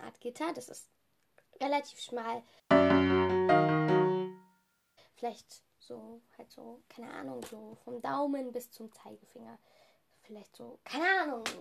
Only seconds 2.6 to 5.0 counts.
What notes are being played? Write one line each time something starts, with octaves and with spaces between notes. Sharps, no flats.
F#2 D5 E5
F#2
F#3
F#3
D#3 D#5 F5
D#3
F#3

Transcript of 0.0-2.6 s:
Art Gitter. Das ist relativ schmal,